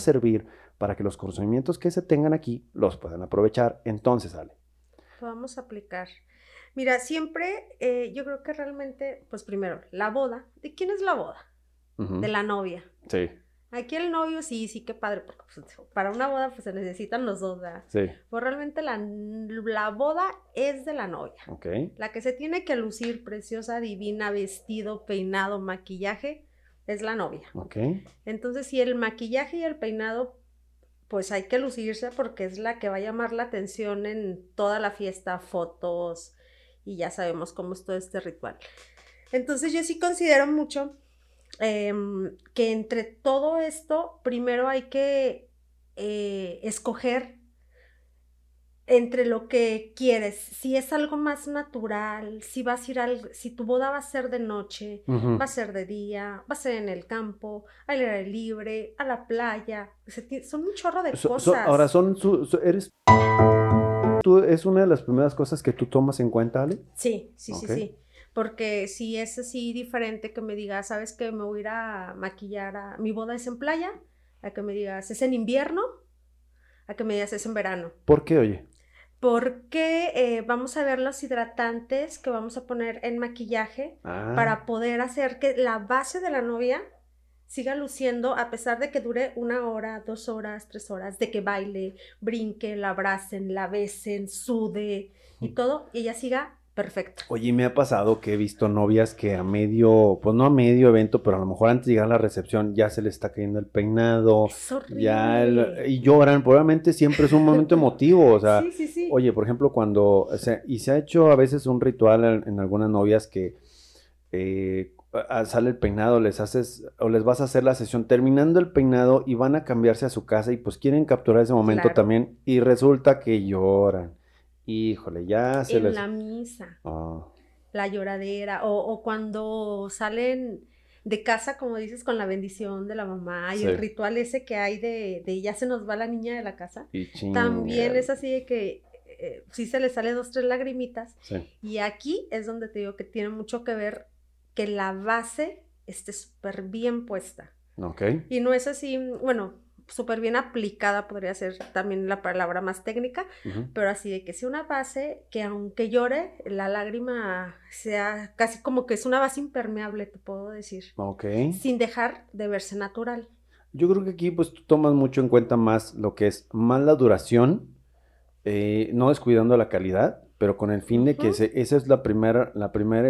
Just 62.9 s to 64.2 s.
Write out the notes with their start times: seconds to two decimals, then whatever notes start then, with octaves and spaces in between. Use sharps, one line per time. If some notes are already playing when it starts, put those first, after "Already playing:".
63.07 A2 B5
63.39 A2
63.71 A2
64.03 A3